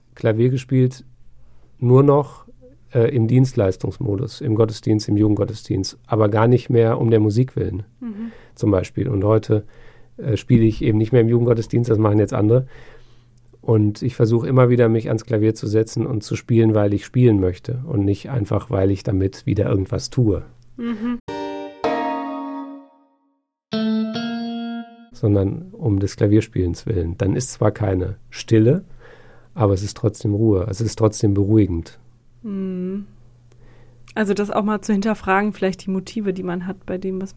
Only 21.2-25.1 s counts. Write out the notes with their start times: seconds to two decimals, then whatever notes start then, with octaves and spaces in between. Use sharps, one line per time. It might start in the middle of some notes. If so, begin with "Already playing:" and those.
21.28 D4 G4 A#4
21.84 A#3 C#4 D#4
23.73 A3
24.15 A#3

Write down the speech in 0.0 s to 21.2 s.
Klavier gespielt, nur noch äh, im Dienstleistungsmodus, im Gottesdienst, im Jugendgottesdienst, aber gar nicht mehr um der Musik willen, mhm. zum Beispiel. Und heute äh, spiele ich eben nicht mehr im Jugendgottesdienst, das machen jetzt andere. Und ich versuche immer wieder, mich ans Klavier zu setzen und zu spielen, weil ich spielen möchte und nicht einfach, weil ich damit wieder irgendwas tue mhm.